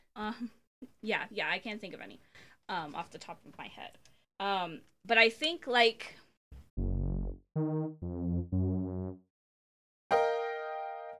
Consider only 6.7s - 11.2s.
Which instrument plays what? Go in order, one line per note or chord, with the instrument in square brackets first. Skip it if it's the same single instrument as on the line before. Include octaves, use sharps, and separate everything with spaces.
[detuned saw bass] F#1
D#3
F2
F#2
[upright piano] A#4 D#5 F5 G5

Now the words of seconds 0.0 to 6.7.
Um, yeah, yeah, I can't think of any um, off the top of my head. Um, but I think like